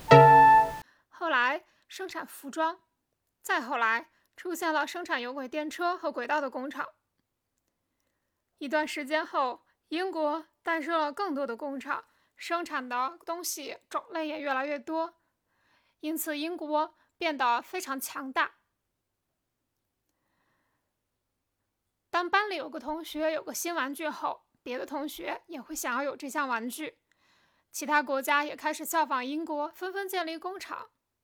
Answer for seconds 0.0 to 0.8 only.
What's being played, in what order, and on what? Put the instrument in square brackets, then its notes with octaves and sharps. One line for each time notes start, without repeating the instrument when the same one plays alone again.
[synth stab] C#3 A#4 E5 [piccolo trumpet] A5